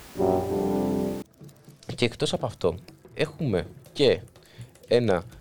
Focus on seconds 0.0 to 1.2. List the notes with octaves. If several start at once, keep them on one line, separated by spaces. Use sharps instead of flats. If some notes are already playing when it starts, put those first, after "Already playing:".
A#1 F#2 G3
F2 C3 G3 D4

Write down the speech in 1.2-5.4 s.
και εκτός από αυτό, έχουμε και ένα...